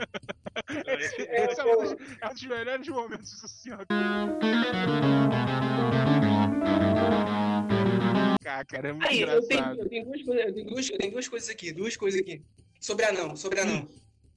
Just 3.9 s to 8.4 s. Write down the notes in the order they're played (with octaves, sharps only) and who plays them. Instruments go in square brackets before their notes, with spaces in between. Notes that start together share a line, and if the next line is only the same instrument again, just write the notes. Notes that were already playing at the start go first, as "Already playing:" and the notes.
Already playing: [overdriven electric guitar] G#3 [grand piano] F4
[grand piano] F#4
F4
D#4
[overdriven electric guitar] A3
A#3
B3
[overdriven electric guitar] F#3 [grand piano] A#3
[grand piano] A#3
[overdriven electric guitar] D3
[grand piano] A3
[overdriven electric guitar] C#3 [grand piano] G#3
[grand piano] A3
[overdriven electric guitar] B2 [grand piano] G#3
[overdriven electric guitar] C3 [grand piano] G#3
[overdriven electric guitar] C3 [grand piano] A3
[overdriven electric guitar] B2 [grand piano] A#3
[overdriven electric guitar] C3 [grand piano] A3
[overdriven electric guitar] D3 [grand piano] C#4
[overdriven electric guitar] G#2
[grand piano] D4
E4
[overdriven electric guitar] G2
[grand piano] D#4
[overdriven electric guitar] G2 [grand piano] A3
[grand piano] A3
[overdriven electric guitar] G2
[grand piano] A#3
[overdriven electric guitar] G#2 [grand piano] G#3
[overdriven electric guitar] G#2
[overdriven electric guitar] A2 [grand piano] G3
[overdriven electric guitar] A#2 [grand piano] F#3
[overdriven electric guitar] A#2 [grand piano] G3
[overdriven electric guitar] C3 [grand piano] G#3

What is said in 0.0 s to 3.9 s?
é um dos, é um dos melhores momentos do Sr.